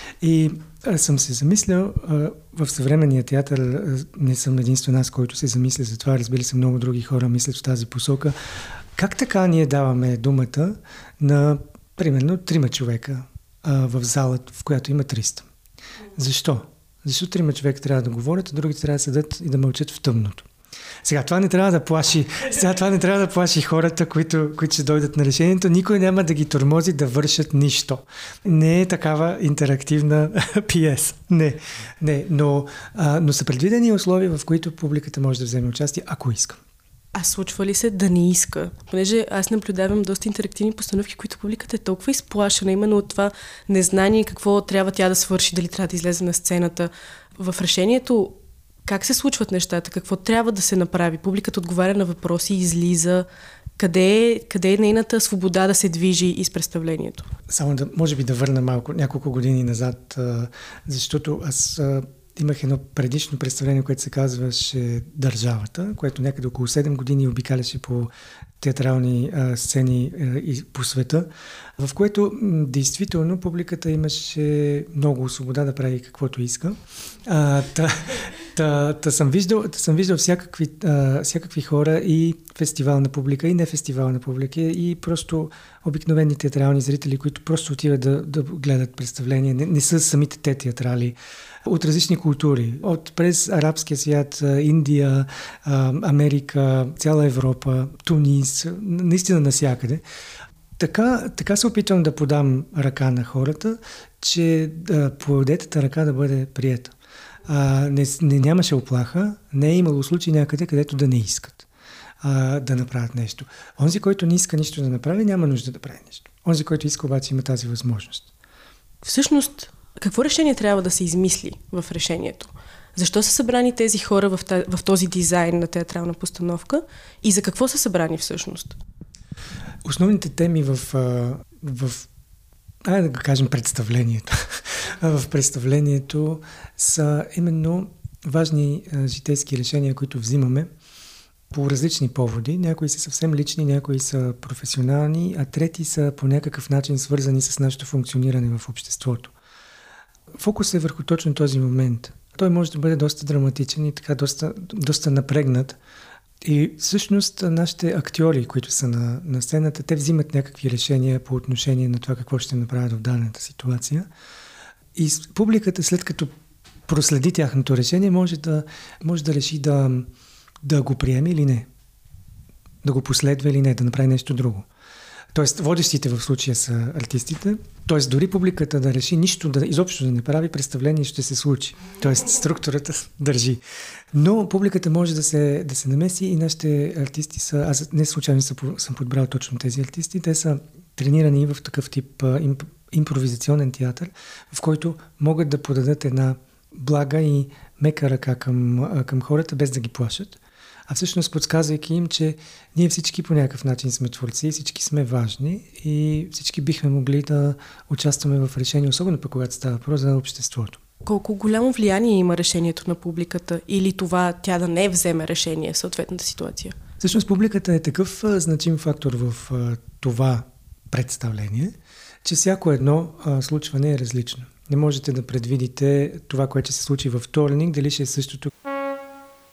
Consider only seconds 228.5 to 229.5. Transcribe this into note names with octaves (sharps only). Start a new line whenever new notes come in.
C#4